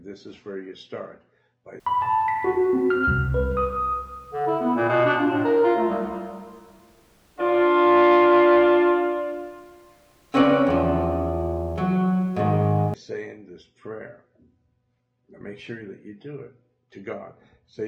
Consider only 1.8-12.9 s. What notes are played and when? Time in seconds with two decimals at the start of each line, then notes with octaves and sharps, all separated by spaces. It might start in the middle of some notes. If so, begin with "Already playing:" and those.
1.86 B5
2.02 A5
2.28 B6
2.44 F#4
2.73 C4
2.90 F6
3.07 C2
3.34 B4
3.57 D#6
4.33 D3
4.47 E4
4.60 B3
4.76 A#2
4.88 B2
5.05 D4
5.18 F4
5.30 A2
5.44 A#4
5.64 F4
5.76 A3
5.88 C2
7.39 D4 F4
10.34 C4 C#4 B4 C#5 D5
10.67 E2 F3
11.78 F#3
12.36 G#2 D#3